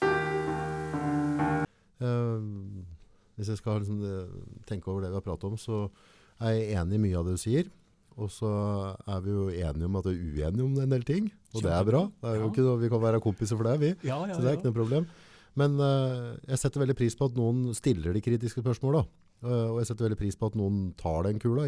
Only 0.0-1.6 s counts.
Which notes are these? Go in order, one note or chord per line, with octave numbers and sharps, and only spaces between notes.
D#2 G4
D#2
D3
D#2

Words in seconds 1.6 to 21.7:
Uh, hvis jeg skal liksom, eh, tenke over det vi har pratet om, så er jeg enig i mye av det du sier. Og så er vi jo enige om at vi er uenige om en del ting, og det er bra. Det er jo ikke noe, vi kan være kompiser for det, vi. Ja, ja, Så det er ikke noe problem. Men uh, jeg setter veldig pris på at noen stiller de kritiske spørsmåla. og jeg setter veldig pris på at noen tar den kula.